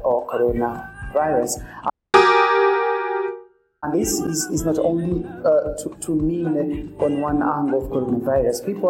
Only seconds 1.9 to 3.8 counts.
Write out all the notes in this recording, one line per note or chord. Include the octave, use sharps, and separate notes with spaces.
F#4 G4 A#4 G#5 D6 D#6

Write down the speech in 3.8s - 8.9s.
And this is, is not only uh, to, to mean on one angle of coronavirus. People